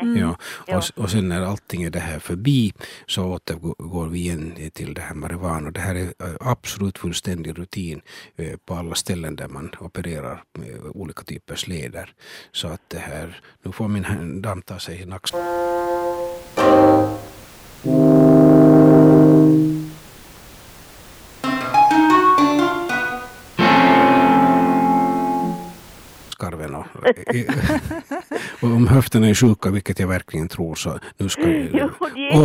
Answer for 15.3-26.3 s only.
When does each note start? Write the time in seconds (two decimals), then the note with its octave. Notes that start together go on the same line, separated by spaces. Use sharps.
15.34 F3
16.57 D#2 G#2 C4 D5
17.86 C3 D#3
21.44 C4
21.61 B2
21.74 G#5
21.91 D#4
22.10 F#4
22.38 D4
22.59 F4
22.89 B3
23.59 F3 A3 C4 C#4